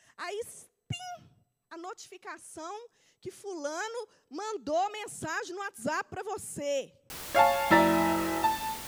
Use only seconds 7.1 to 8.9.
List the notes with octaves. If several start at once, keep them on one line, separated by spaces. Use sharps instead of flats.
C#5 F5 G#5 A5
F#1 E4 D5 E5 A#5 A6
A5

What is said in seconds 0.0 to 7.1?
Aí, pim, a notificação que fulano mandou mensagem no WhatsApp para você.